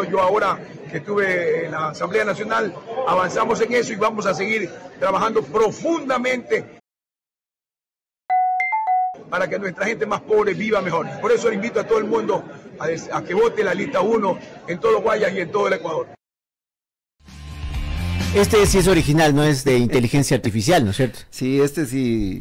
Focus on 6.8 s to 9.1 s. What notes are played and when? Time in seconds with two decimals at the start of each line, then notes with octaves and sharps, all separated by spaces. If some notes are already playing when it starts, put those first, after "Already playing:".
8.30 F#5
8.60 C7
8.72 A5
8.87 F#5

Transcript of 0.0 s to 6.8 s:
Yo ahora que estuve en la Asamblea Nacional avanzamos en eso y vamos a seguir trabajando profundamente